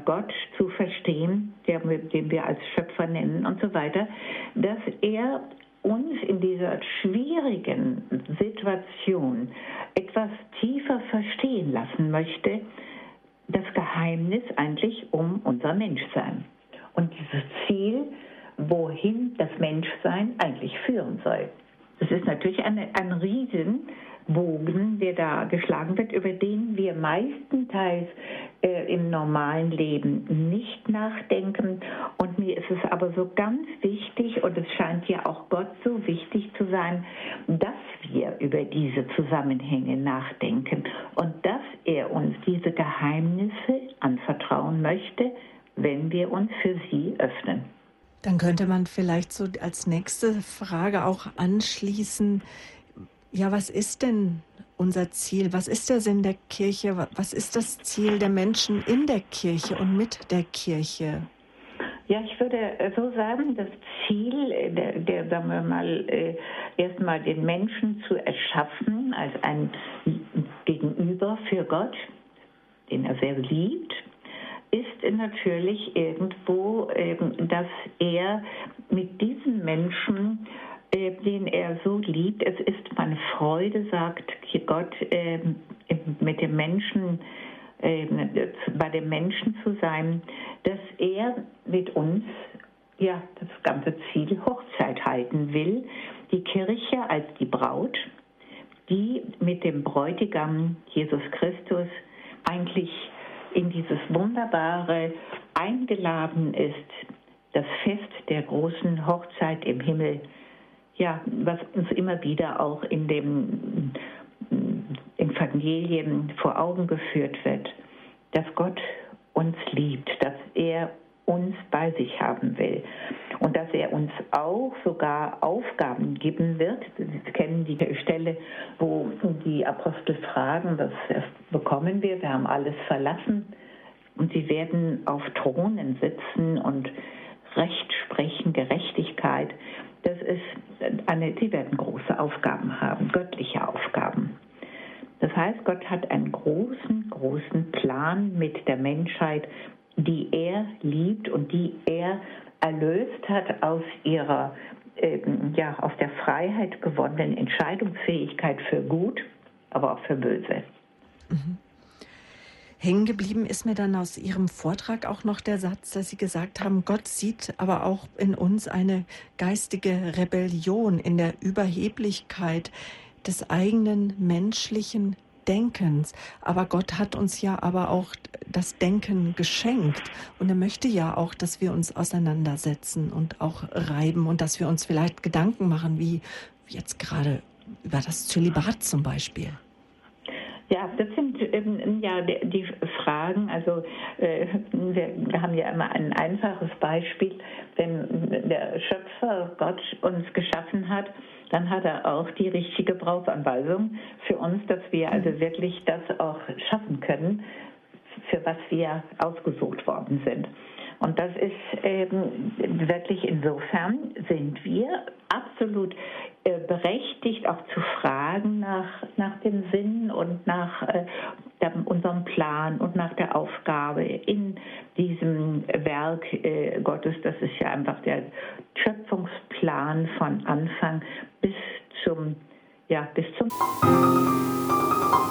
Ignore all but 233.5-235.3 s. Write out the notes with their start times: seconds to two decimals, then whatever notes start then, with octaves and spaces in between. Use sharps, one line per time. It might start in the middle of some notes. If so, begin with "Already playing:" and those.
Already playing: B5
233.61 C6
233.82 C3 F3 C4 D#6
233.93 D6
234.03 D#6
234.16 D#6
234.26 D6
234.70 D6
234.80 D6
234.91 D#6
235.02 D6
235.13 C6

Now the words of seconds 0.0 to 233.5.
Gott zu verstehen, der, den wir als Schöpfer nennen und so weiter, dass er uns in dieser schwierigen Situation etwas tiefer verstehen lassen möchte, das Geheimnis eigentlich um unser Menschsein und dieses Ziel, wohin das Menschsein eigentlich führen soll. Das ist natürlich eine, ein Riesenbogen, der da geschlagen wird, über den wir meistenteils äh, im normalen Leben nicht nachdenken. Und mir ist es aber so ganz wichtig, und es scheint ja auch Gott so wichtig zu sein, dass wir über diese Zusammenhänge nachdenken und dass er uns diese Geheimnisse anvertrauen möchte, wenn wir uns für sie öffnen. Dann könnte man vielleicht so als nächste Frage auch anschließen, ja, was ist denn unser Ziel? Was ist der Sinn der Kirche? Was ist das Ziel der Menschen in der Kirche und mit der Kirche? Ja, ich würde äh, so sagen, das Ziel, äh, der, der sagen wir mal, äh, erstmal den Menschen zu erschaffen als ein Gegenüber für Gott, den er sehr liebt, ist natürlich irgendwo, ähm, dass er mit diesen Menschen, äh, den er so liebt, es ist meine Freude, sagt Gott, ähm, mit dem Menschen, ähm, bei dem Menschen zu sein, dass er mit uns ja das ganze Ziel Hochzeit halten will, die Kirche als die Braut, die mit dem Bräutigam Jesus Christus eigentlich in dieses wunderbare eingeladen ist, das Fest der großen Hochzeit im Himmel, ja, was uns immer wieder auch in dem Evangelien vor Augen geführt wird, dass Gott uns liebt, dass er uns bei sich haben will und dass er uns auch sogar Aufgaben geben wird. Sie kennen die Stelle, wo die Apostel fragen, was bekommen wir? Wir haben alles verlassen und sie werden auf Thronen sitzen und Recht sprechen, Gerechtigkeit. Das ist eine, sie werden große Aufgaben haben, göttliche Aufgaben. Das heißt, Gott hat einen großen, großen Plan mit der Menschheit die er liebt und die er erlöst hat aus ihrer ähm, ja, aus der Freiheit gewonnenen Entscheidungsfähigkeit für gut, aber auch für böse. Mhm. Hängen geblieben ist mir dann aus Ihrem Vortrag auch noch der Satz, dass Sie gesagt haben, Gott sieht aber auch in uns eine geistige Rebellion in der Überheblichkeit des eigenen menschlichen Denkens. Aber Gott hat uns ja aber auch das Denken geschenkt. Und er möchte ja auch, dass wir uns auseinandersetzen und auch reiben und dass wir uns vielleicht Gedanken machen, wie jetzt gerade über das Zölibat zum Beispiel. Ja, das sind ähm, ja die Fragen, also äh, wir haben ja immer ein einfaches Beispiel, wenn der Schöpfer Gott uns geschaffen hat, dann hat er auch die richtige Gebrauchsanweisung für uns, dass wir also wirklich das auch schaffen können, für was wir ausgesucht worden sind. Und das ist ähm, wirklich insofern sind wir absolut äh, berechtigt, auch zu fragen nach, nach dem Sinn und nach äh, unserem Plan und nach der Aufgabe in diesem Werk äh, Gottes. Das ist ja einfach der Schöpfungsplan von Anfang zum ja, bis zum